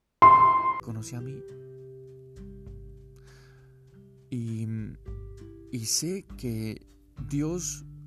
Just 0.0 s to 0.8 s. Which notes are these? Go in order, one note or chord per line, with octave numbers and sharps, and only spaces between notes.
C6